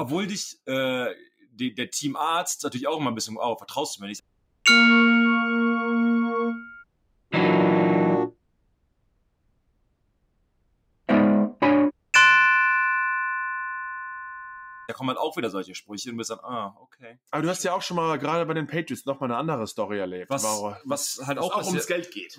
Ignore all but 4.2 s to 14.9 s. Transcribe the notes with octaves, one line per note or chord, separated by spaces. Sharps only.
A#3 C#6 F6 C#7 F7
A#2 E3 F#3 D4 D#4 F#4
G#3 B3 D#4 C5 D5 E5
D4 F#4 C#5 G#5 B5
C6 F#6 A6 D7 E7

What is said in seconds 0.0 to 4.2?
Obwohl dich äh, die, der Teamarzt natürlich auch immer ein bisschen, oh, vertraust du mir nicht?